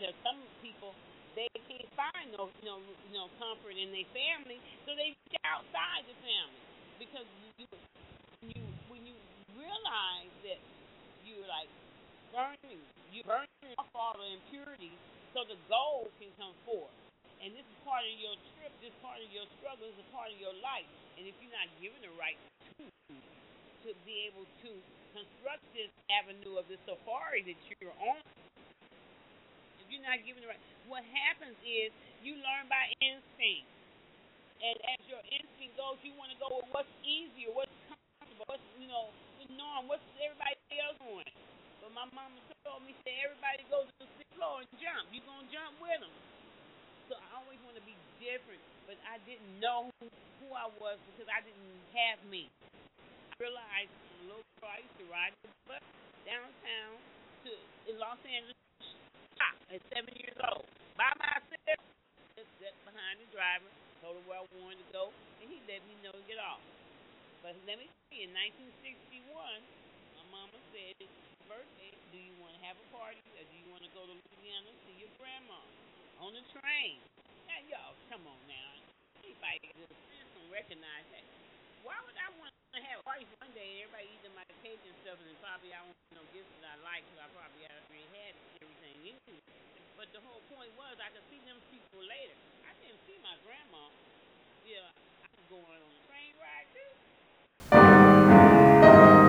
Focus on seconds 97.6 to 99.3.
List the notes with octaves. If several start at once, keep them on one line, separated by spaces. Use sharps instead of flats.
G#2 D#3 G3 B3 D5
E2 C#3 E3 G#3
G#2 D#3 G3 A#3 D#5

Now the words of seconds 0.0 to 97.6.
There's some people they can't find no you know comfort in their family, so they reach outside the family because you you when you realize that you're like burning you burning off all the impurities so the gold can come forth. And this is part of your trip, this part of your struggle, this is part of your life. And if you're not given the right tools to be able to construct this avenue of the safari that you're on, If you're not given the right. What happens is you learn by instinct, and as your instinct goes, you want to go with what's easier, what's comfortable, what's you know the norm, what's everybody else doing. But my mama told me, say everybody goes to the floor and jump. You gonna jump with them. So I always want to be different, but I didn't know who I was because I didn't have me. Realized girl I used to ride the bus downtown to in Los Angeles at seven years old by myself. Just sat behind the driver, told him where I wanted to go, and he let me know to get off. But let me see, in 1961, my mama said, birthday, do you want to have a party or do you want to go to Louisiana to your grandma on the train? Now, y'all, come on now. Anybody can recognize that. Why would I want to have a one day and everybody eating my cake and stuff and probably I don't know gifts that I like because I probably already had everything anyway. But the whole point was I could see them people later. I didn't see my grandma. Yeah, I was going on a train ride too.